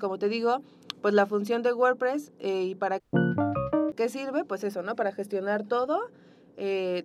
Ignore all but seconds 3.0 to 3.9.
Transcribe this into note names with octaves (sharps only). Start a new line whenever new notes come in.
C#3 F3 A#3 F#6
G#2 D4 F5
C2 C#5 D#6
D#4 D5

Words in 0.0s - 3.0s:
como te digo, pues la función de WordPress eh, y para